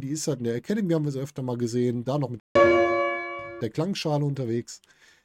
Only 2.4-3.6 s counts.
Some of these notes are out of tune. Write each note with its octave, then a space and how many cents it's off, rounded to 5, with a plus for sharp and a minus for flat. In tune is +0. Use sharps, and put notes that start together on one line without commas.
F4 -10 C#5 +30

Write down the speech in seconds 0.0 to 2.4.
Die ist halt in der Academy, haben wir sie öfter mal gesehen, da noch mit